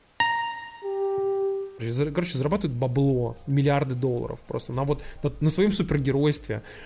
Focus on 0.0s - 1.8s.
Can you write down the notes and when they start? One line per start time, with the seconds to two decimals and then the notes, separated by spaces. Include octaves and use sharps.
0.20 A#5
0.84 G4